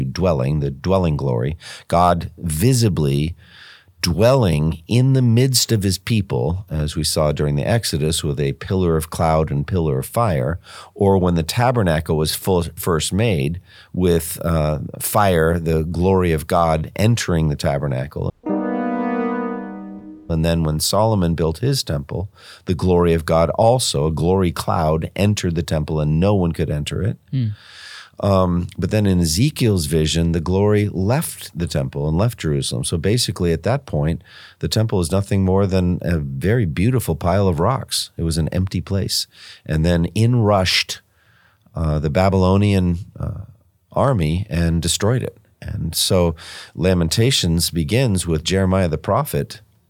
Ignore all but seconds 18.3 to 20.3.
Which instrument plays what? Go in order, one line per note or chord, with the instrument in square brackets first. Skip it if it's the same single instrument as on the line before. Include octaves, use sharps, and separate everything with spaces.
[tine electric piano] G3 D#4 [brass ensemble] A#3 B3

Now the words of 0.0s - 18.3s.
dwelling, the dwelling glory. God visibly dwelling in the midst of his people, as we saw during the Exodus with a pillar of cloud and pillar of fire, or when the tabernacle was full, first made with uh, fire, the glory of God entering the tabernacle.